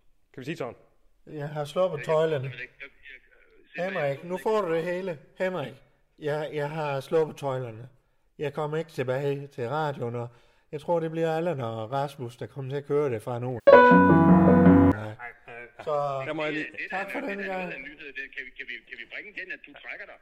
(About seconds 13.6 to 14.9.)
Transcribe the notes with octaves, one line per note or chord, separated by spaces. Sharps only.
C#5
B3 B4
F#2
E3
F#1
B3
F#2